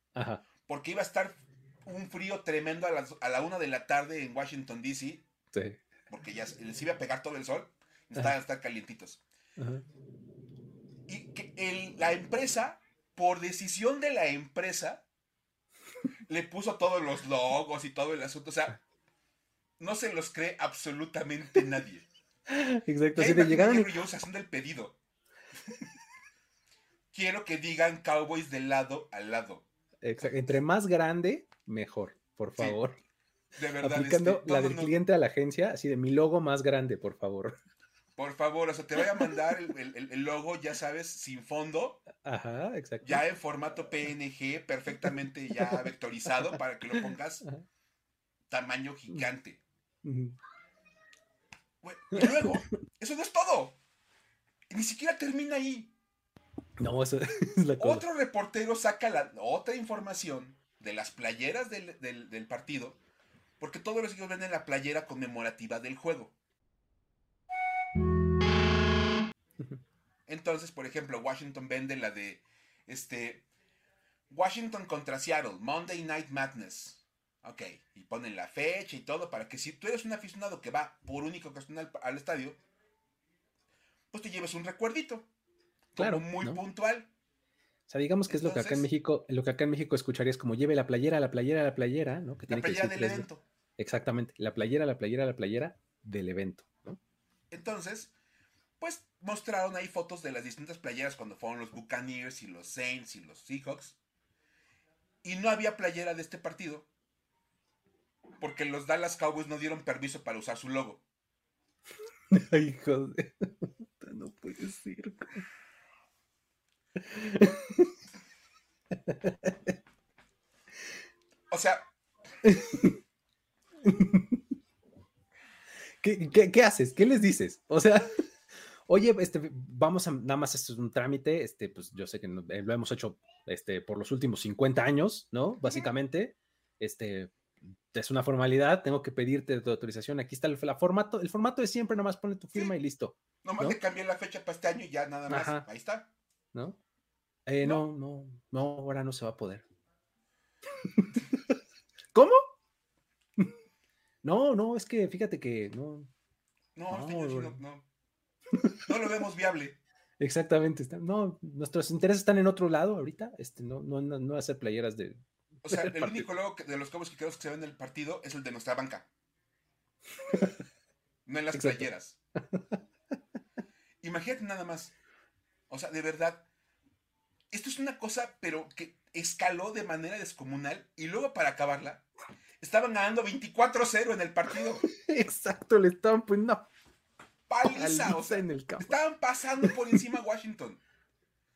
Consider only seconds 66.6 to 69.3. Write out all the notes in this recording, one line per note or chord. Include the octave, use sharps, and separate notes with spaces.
F#5
E2 E3 G#3 F#4
A3 G#4